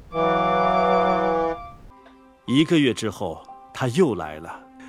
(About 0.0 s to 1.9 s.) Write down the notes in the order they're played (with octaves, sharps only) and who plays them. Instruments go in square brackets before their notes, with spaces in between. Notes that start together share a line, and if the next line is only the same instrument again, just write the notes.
[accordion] E3 [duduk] F#3 [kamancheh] F5 D6